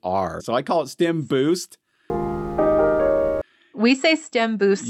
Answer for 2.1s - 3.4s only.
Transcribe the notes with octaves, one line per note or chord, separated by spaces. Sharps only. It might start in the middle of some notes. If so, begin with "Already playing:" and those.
Already playing: D#2 C#3 G#3 F4 G4 G#4 A#4
D#4 G4
G4 A#4
A#4 C#5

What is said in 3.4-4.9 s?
We say stem booster.